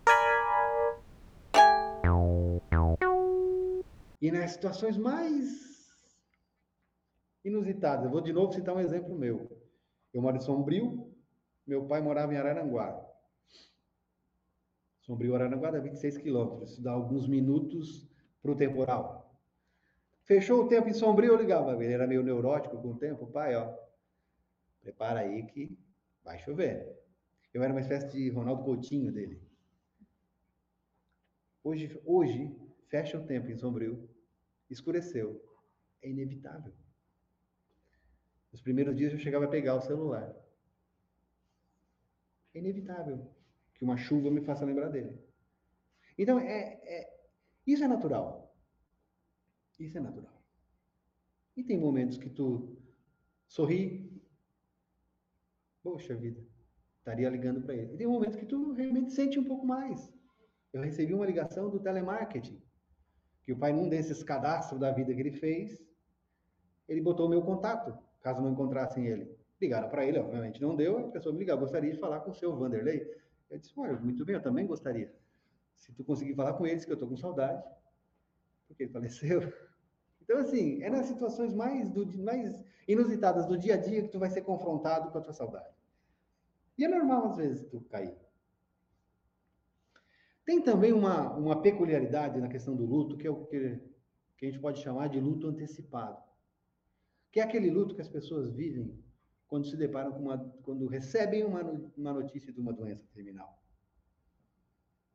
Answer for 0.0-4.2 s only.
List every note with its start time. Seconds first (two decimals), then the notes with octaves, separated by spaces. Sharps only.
0.07 A#4 D5 G#5 B5
1.54 A3 G4 G#5
2.04 F2
2.72 E2
3.01 F#4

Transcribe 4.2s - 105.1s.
E nas situações mais inusitadas, eu vou de novo citar um exemplo meu. Eu moro em Sombrio, meu pai morava em Araranguá. Sombrio, Araranguá dá 26 quilômetros, isso dá alguns minutos para o temporal. Fechou o tempo em Sombrio, eu ligava, ele era meio neurótico com o tempo, pai, ó, prepara aí que vai chover. Eu era uma espécie de Ronaldo Coutinho dele. Hoje, hoje fecha o tempo em Sombrio, escureceu. É inevitável. Nos primeiros dias eu chegava a pegar o celular. É inevitável que uma chuva me faça lembrar dele. Então, é, é, isso é natural. Isso é natural. E tem momentos que tu sorri. Poxa vida, estaria ligando para ele. E tem um momento que tu realmente sente um pouco mais. Eu recebi uma ligação do telemarketing, que o pai, num desses cadastros da vida que ele fez, ele botou o meu contato, caso não encontrassem ele. Ligaram para ele, obviamente não deu, a pessoa me ligou, gostaria de falar com o seu Vanderlei. Eu disse, olha, muito bem, eu também gostaria. Se tu conseguir falar com eles, que eu estou com saudade, porque ele faleceu. Então, assim, é nas situações mais, do, mais inusitadas do dia a dia que tu vai ser confrontado com a tua saudade. E é normal, às vezes, tu cair. Tem também uma, uma peculiaridade na questão do luto, que é o que, que a gente pode chamar de luto antecipado. Que é aquele luto que as pessoas vivem quando se deparam com uma. quando recebem uma, uma notícia de uma doença terminal.